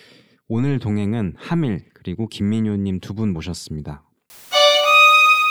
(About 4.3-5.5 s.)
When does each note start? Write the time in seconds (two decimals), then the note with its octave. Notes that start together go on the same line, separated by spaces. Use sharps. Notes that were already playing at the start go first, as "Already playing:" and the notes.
4.52 D5 F#5
4.85 D#6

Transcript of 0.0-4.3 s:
오늘 동행은 하밀 그리고 김민효님 두 분 모셨습니다.